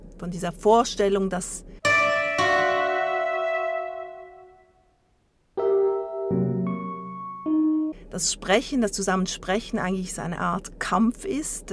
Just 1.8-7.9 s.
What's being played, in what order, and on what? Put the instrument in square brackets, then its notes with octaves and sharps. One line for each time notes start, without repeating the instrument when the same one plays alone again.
[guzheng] D5 [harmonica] E5
[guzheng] F#4 [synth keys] F5 C6
[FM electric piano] G4 A#4 E5
C3 F#3 A#3
C#6
D#4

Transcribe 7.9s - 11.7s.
das Sprechen, das Zusammensprechen eigentlich so eine Art Kampf ist.